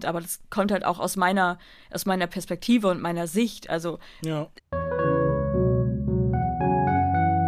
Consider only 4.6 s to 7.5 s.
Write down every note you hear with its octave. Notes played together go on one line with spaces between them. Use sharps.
E2 C#5
B4
C#3 E3 C#5
C#2
B2 F#3
C#2
B2 F#3
E2 F#5
C#3 F#3 G#5
F#2 F#5
E3 F#5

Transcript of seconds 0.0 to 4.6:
Aber das kommt halt auch aus meiner aus meiner Perspektive und meiner Sicht. Also ja.